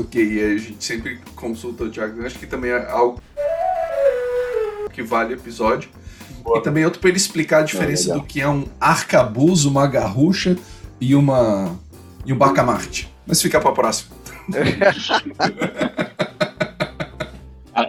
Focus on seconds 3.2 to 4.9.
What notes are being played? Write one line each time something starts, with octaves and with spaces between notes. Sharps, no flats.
D5
E5
F#5
E5
C#5
B4
A4
G#4